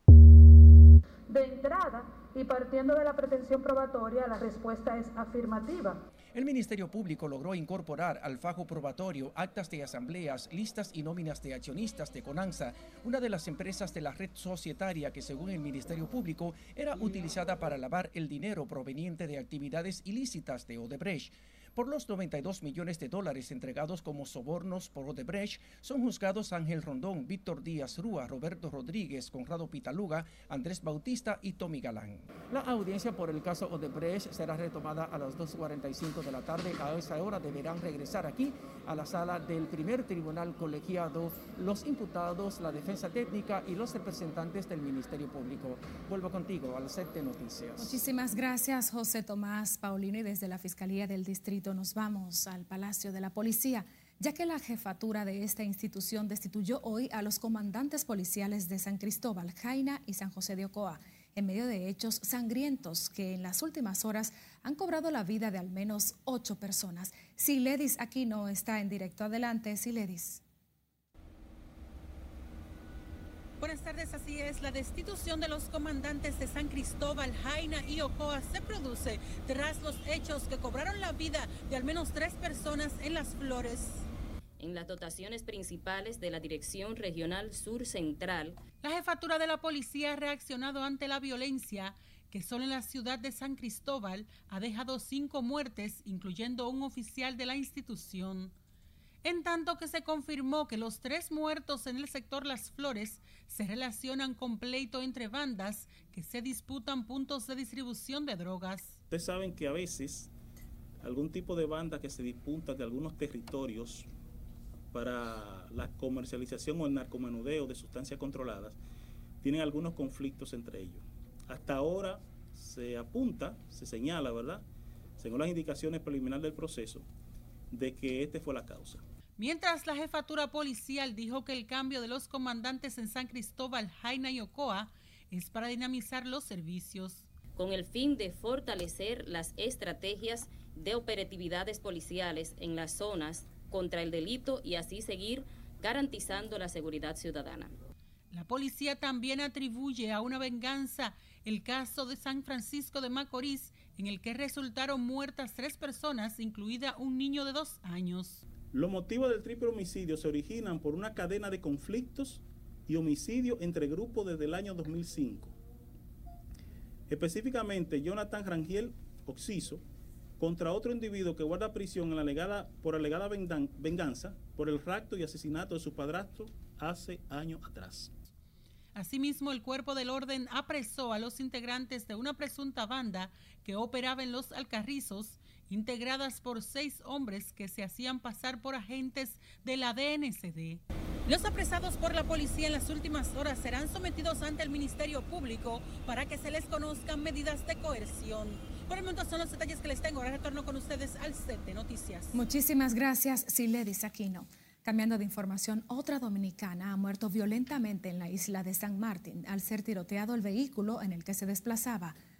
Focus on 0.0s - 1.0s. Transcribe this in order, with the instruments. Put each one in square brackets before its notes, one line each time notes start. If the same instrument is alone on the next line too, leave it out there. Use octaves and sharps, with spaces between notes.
[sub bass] D#2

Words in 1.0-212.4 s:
De entrada, y partiendo de la pretensión probatoria, la respuesta es afirmativa. El Ministerio Público logró incorporar al fajo probatorio actas de asambleas, listas y nóminas de accionistas de Conanza, una de las empresas de la red societaria que según el Ministerio Público era utilizada para lavar el dinero proveniente de actividades ilícitas de Odebrecht. Por los 92 millones de dólares entregados como sobornos por Odebrecht, son juzgados Ángel Rondón, Víctor Díaz Rúa, Roberto Rodríguez, Conrado Pitaluga, Andrés Bautista y Tommy Galán. La audiencia por el caso Odebrecht será retomada a las 2.45 de la tarde. A esa hora deberán regresar aquí a la sala del primer tribunal colegiado los imputados, la defensa técnica y los representantes del Ministerio Público. Vuelvo contigo al set de noticias. Muchísimas gracias, José Tomás Paulino. Y desde la Fiscalía del Distrito nos vamos al Palacio de la Policía, ya que la jefatura de esta institución destituyó hoy a los comandantes policiales de San Cristóbal, Jaina y San José de Ocoa en medio de hechos sangrientos que en las últimas horas han cobrado la vida de al menos ocho personas. Siledis no está en directo. Adelante, Siledis. Buenas tardes, así es. La destitución de los comandantes de San Cristóbal, Jaina y Ocoa se produce tras los hechos que cobraron la vida de al menos tres personas en Las Flores. En las dotaciones principales de la Dirección Regional Sur Central, la jefatura de la policía ha reaccionado ante la violencia que solo en la ciudad de San Cristóbal ha dejado cinco muertes, incluyendo un oficial de la institución en tanto que se confirmó que los tres muertos en el sector Las Flores se relacionan con pleito entre bandas que se disputan puntos de distribución de drogas. Ustedes saben que a veces algún tipo de banda que se disputa de algunos territorios para la comercialización o el narcomenudeo de sustancias controladas tienen algunos conflictos entre ellos. Hasta ahora se apunta, se señala, ¿verdad? Según las indicaciones preliminares del proceso, de que este fue la causa. Mientras la jefatura policial dijo que el cambio de los comandantes en San Cristóbal, Jaina y Ocoa es para dinamizar los servicios. Con el fin de fortalecer las estrategias de operatividades policiales en las zonas contra el delito y así seguir garantizando la seguridad ciudadana. La policía también atribuye a una venganza el caso de San Francisco de Macorís, en el que resultaron muertas tres personas, incluida un niño de dos años. Los motivos del triple homicidio se originan por una cadena de conflictos y homicidios entre grupos desde el año 2005. Específicamente, Jonathan Rangiel Oxiso contra otro individuo que guarda prisión en la por alegada venganza por el rapto y asesinato de su padrastro hace años atrás. Asimismo, el cuerpo del orden apresó a los integrantes de una presunta banda que operaba en los Alcarrizos, integradas por seis hombres que se hacían pasar por agentes de la DNCD. Los apresados por la policía en las últimas horas serán sometidos ante el Ministerio Público para que se les conozcan medidas de coerción. Por el momento son los detalles que les tengo. Ahora retorno con ustedes al set de noticias. Muchísimas gracias, Siledis Aquino. Cambiando de información, otra dominicana ha muerto violentamente en la isla de San Martín al ser tiroteado el vehículo en el que se desplazaba.